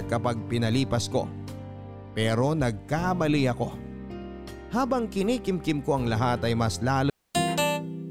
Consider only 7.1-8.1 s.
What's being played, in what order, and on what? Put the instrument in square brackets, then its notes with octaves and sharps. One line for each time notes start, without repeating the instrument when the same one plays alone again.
[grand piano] E3 G3 C4 G4 A#4 [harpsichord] F4
[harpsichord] D4